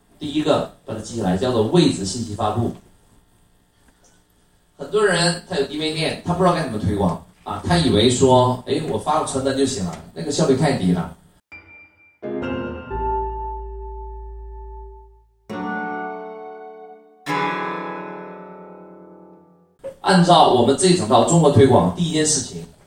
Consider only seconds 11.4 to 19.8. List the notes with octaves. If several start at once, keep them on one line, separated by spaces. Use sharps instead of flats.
D7
C3 G#3 F4
D#1 E2 C5 F6 E7 F7
A1 G4 A5
F#3 A3 D4 F#5
F2 D3 E3 F#3 G#4 B4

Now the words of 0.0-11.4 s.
第一个，把它记下来，叫做位置信息发布。很多人他有地面店，他不知道该怎么推广啊，他以为说，哎，我发个传单就行了，那个效率太低了。